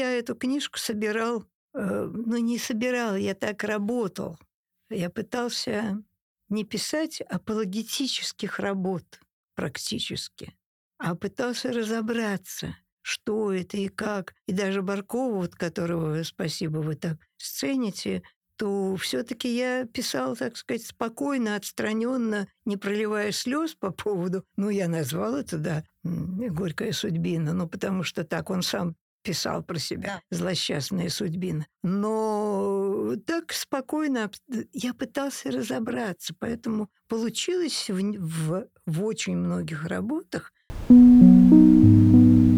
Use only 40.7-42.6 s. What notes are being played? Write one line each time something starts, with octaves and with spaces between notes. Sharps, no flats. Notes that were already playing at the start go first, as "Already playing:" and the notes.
B3
F#3
D#4
G#2
B3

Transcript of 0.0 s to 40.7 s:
я эту книжку собирал, ну не собирал, я так работал. Я пытался не писать апологетических работ практически, а пытался разобраться, что это и как. И даже Баркова, вот которого, спасибо, вы так сцените, то все-таки я писал, так сказать, спокойно, отстраненно, не проливая слез по поводу. Ну, я назвал это, да, горькая судьбина, ну, потому что так он сам писал про себя, злосчастная судьбина. Но так спокойно я пытался разобраться, поэтому получилось в, в, в очень многих работах,